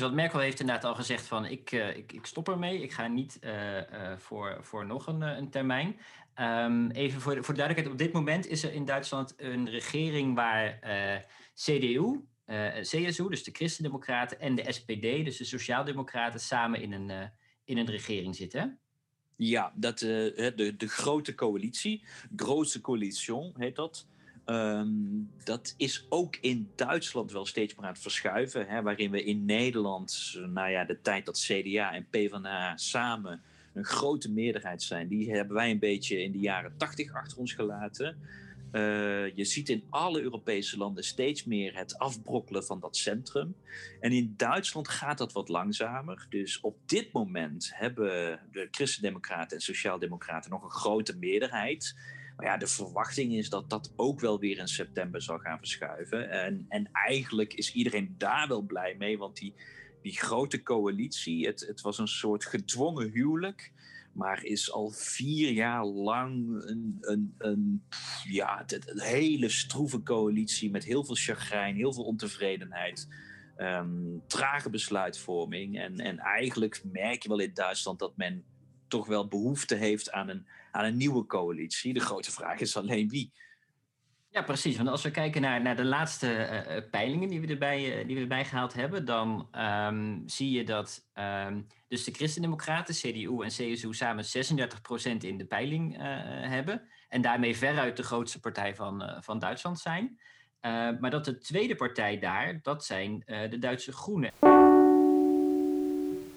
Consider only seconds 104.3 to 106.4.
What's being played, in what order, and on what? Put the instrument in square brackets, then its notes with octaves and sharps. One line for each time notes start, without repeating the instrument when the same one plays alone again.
[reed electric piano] D4 F#4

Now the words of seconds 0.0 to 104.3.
Want Merkel heeft inderdaad al gezegd van ik, uh, ik, ik stop ermee. Ik ga niet uh, uh, voor, voor nog een, een termijn. Um, even voor voor de duidelijkheid. Op dit moment is er in Duitsland een regering waar CDU, CSU, dus de Christendemocraten, en de SPD, dus de Sociaaldemocraten, samen in een, in een regering zitten. Ja, dat, de, de grote coalitie, grootste coalition heet dat. Um, dat is ook in Duitsland wel steeds meer aan het verschuiven. Hè, waarin we in Nederland, nou ja, de tijd dat CDA en PvdA samen een grote meerderheid zijn, die hebben wij een beetje in de jaren tachtig achter ons gelaten. Uh, je ziet in alle Europese landen steeds meer het afbrokkelen van dat centrum. En in Duitsland gaat dat wat langzamer. Dus op dit moment hebben de Christendemocraten en Sociaaldemocraten nog een grote meerderheid. Maar ja, de verwachting is dat dat ook wel weer in september zal gaan verschuiven. En, en eigenlijk is iedereen daar wel blij mee, want die, die grote coalitie, het, het was een soort gedwongen huwelijk maar is al vier jaar lang een, een, een, ja, een hele stroeve coalitie met heel veel chagrijn, heel veel ontevredenheid, um, trage besluitvorming. En, en eigenlijk merk je wel in Duitsland dat men toch wel behoefte heeft aan een, aan een nieuwe coalitie. De grote vraag is alleen wie. Ja, precies. Want als we kijken naar, naar de laatste uh, peilingen die we, erbij, uh, die we erbij gehaald hebben, dan um, zie je dat um, dus de Christendemocraten, CDU en CSU samen 36% in de peiling hebben. En daarmee veruit de grootste partij van, van Duitsland zijn. maar dat de tweede partij daar, dat zijn de Duitse Groenen.